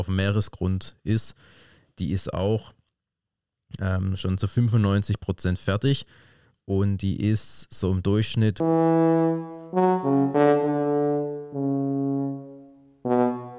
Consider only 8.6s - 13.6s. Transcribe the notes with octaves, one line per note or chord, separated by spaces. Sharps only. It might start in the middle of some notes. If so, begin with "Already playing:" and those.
Already playing: E3
F#3
C#3
D3
D3
C#3
B2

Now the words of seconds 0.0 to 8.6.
auf dem Meeresgrund ist, die ist auch ähm, schon zu 95 Prozent fertig und die ist so im Durchschnitt